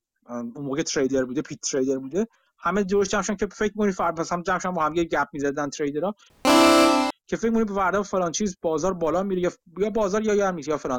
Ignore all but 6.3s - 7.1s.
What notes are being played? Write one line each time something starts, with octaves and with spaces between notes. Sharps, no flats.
C4 D4 E4